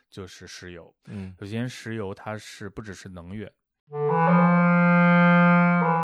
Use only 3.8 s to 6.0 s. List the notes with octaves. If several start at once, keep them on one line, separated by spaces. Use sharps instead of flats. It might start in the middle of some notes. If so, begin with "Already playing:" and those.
D3
E3
F3
E3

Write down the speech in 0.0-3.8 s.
就是石油。嗯，首先，石油它是不只是能源，